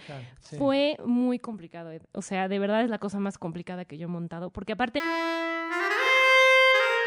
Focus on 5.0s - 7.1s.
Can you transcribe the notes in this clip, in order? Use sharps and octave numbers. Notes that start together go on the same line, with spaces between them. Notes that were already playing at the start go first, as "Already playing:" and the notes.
Already playing: E4
F4
G4
G#4
C5
G#4
A#4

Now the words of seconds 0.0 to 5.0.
claro, sí. Fue muy complicado. Ed. O sea, de verdad es la cosa más complicada que yo he montado, porque aparte